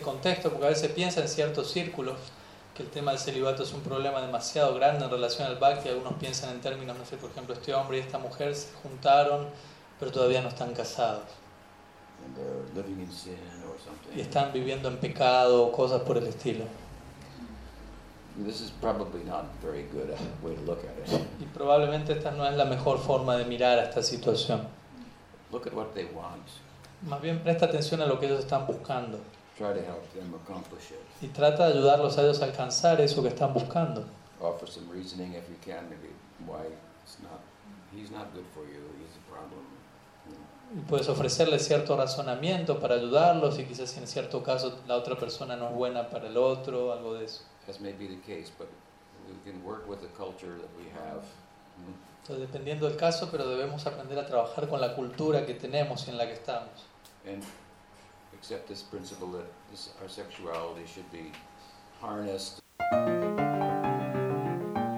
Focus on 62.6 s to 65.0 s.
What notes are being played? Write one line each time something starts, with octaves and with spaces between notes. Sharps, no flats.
F5
A#2 D#5
F3
G#3
D3 F5
G3
G5
D3
C3 G#5
G3
C3
D3
F3
G#3
A#2 G5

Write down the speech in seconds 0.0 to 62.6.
contexto porque a veces piensa en ciertos círculos que el tema del celibato es un problema demasiado grande en relación al bhakti. Algunos piensan en términos, no sé, por ejemplo, este hombre y esta mujer se juntaron pero todavía no están casados and they're living in sin or something. y están viviendo en pecado o cosas por el estilo. This is probably not a very good uh, way to look at it. Y probablemente esta no es la mejor forma de mirar a esta situación. Look at what they want. Más bien presta atención a lo que ellos están buscando Try to help them accomplish it. y trata de ayudarlos a ellos a alcanzar eso que están buscando. Offer some reasoning if you can, maybe why it's not. He's not good for you. He's a problem. Y puedes ofrecerle cierto razonamiento para ayudarlos y quizás en cierto caso la otra persona no es buena para el otro, algo de eso. As may be the case, but we can work with the culture that we have. Entonces, dependiendo del caso, pero debemos aprender a trabajar con la cultura que tenemos y en la que estamos. And accept this principle that this, our sexuality should be harnessed